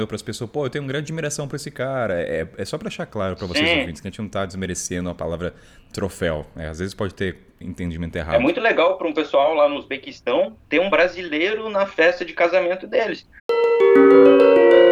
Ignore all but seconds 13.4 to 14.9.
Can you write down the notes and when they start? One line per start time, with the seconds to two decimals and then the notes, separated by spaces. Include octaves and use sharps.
13.49 A#4
13.64 A#4
13.80 G4
13.95 C#4
14.11 B4
14.26 C#5
14.40 A#4
14.56 F4
14.71 C5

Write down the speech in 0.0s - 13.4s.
Para as pessoas, pô, eu tenho grande admiração para esse cara. É, é só para deixar claro para vocês sim. ouvintes que a gente não tá desmerecendo a palavra troféu. É, às vezes pode ter entendimento errado. É muito legal para um pessoal lá no Uzbequistão ter um brasileiro na festa de casamento deles.